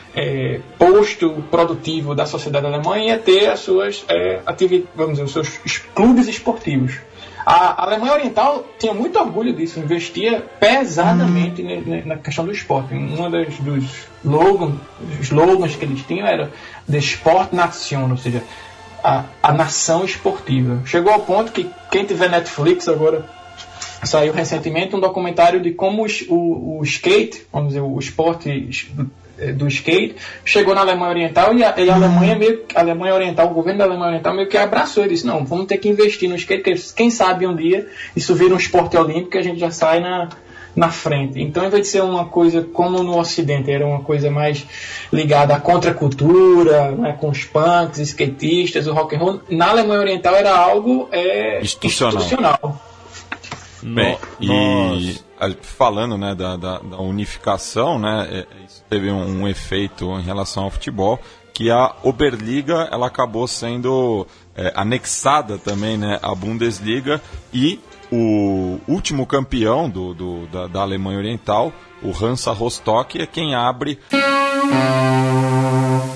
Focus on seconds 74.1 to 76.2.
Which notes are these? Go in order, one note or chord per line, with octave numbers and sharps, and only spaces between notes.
C#4
C3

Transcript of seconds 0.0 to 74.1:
é, posto produtivo da sociedade alemã ia ter as suas é, atividades, vamos dizer, os seus clubes esportivos. A Alemanha Oriental tinha muito orgulho disso, investia pesadamente hum. na questão do esporte. Um dos, dos slogans, slogans que eles tinham era The Sport Nation, ou seja, a, a nação esportiva. Chegou ao ponto que quem tiver Netflix agora saiu recentemente um documentário de como o, o skate, vamos dizer, o esporte do skate, chegou na Alemanha Oriental e a, e a Alemanha meio, a Alemanha Oriental, o governo da Alemanha Oriental meio que abraçou e disse, não, vamos ter que investir no skate, porque quem sabe um dia isso vira um esporte olímpico e a gente já sai na, na frente. Então, ao invés de ser uma coisa como no Ocidente, era uma coisa mais ligada à contracultura, né, com os punks, skatistas, o rock and roll, na Alemanha Oriental era algo é, institucional. institucional. Bem, e falando né, da, da, da unificação, né, é, isso teve um, um, efeito em relação ao futebol, que a Oberliga ela acabou sendo é, anexada também né, à Bundesliga e o último campeão do, do da, da, Alemanha Oriental, o Hansa Rostock, é quem abre